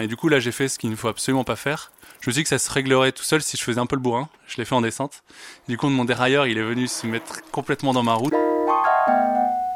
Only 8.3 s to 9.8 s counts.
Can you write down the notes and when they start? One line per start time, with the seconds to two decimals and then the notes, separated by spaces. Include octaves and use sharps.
8.31 D#4 F4 A#4 D#5 F5 B5
8.67 G5 A5 C6 C#6 D#6
8.84 D#5 E5 F#5 F6 G#6
9.07 A3 B3 D#5 G5
9.35 F#5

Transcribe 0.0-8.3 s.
Et du coup, là, j'ai fait ce qu'il ne faut absolument pas faire je me suis dit que ça se réglerait tout seul si je faisais un peu le bourrin. Je l'ai fait en descente. Du coup, mon dérailleur, il est venu se mettre complètement dans ma roue.